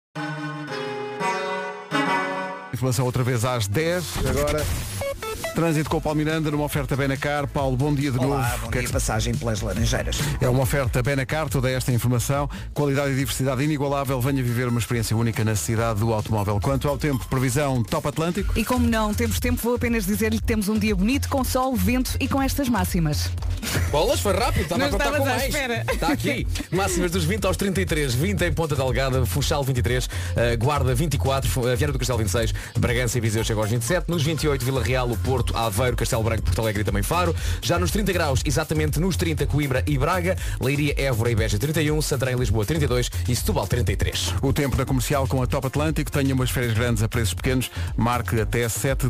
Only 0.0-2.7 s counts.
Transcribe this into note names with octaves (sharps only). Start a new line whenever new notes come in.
D3
B2 G#4
F#3 A3 B3
D3 G#3 C#4
F#3 B3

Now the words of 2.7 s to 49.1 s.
informação outra vez às 10. Agora, trânsito com o Paulo Miranda numa oferta Benacar. Paulo, bom dia de Olá, novo. bom Que é dia, que- passagem pelas Laranjeiras. É uma oferta Benacar, toda esta informação, qualidade e diversidade inigualável, venha viver uma experiência única na cidade do automóvel. Quanto ao tempo, previsão Top Atlântico. E como não temos tempo, vou apenas dizer-lhe que temos um dia bonito, com sol, vento e com estas máximas. Bolas, foi rápido, estava Não a contar com à mais. espera. Está aqui. Máximas dos 20 aos 33, 20 em Ponta Delgada, Funchal 23, eh, Guarda 24, Fu- eh, Viana do Castelo 26, Bragança e Viseu chegam aos 27, nos 28 Vila Real, o Porto, Aveiro, Castelo Branco, Porto Alegre e também Faro. Já nos 30 graus, exatamente nos 30 Coimbra e Braga, Leiria, Évora e Beja 31, Santarém, Lisboa 32 e Setúbal 33. O tempo na comercial com a Top Atlântico. Tenha umas férias grandes a preços pequenos. Marque até 7